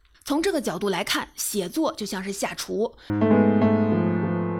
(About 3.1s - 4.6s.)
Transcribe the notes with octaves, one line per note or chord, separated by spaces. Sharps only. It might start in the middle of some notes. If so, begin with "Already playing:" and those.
Already playing: G#2
A3
G#3 B3
G#2 A3
F3
F3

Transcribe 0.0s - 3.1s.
从这个角度来看，写作就像是下厨，